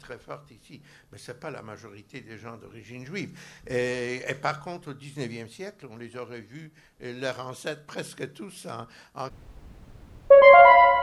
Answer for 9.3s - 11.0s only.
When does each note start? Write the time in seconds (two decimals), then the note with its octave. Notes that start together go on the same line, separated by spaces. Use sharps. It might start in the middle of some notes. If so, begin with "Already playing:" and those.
10.30 C#5
10.42 C6
10.53 F5
10.65 B5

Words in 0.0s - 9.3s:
très forte ici, mais c'est pas la majorité des gens d'origine juive. Et, et par contre, au 19e siècle, on les aurait vus, euh, leurs ancêtres, presque tous en, en